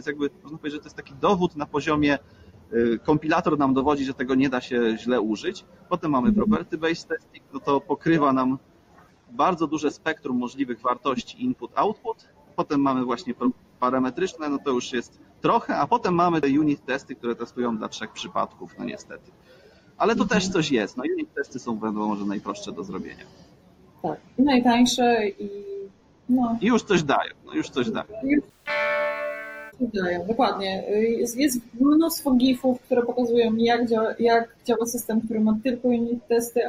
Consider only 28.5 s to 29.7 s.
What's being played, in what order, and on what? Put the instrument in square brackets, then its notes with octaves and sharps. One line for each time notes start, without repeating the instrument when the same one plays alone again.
[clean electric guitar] A3 D4 [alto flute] D5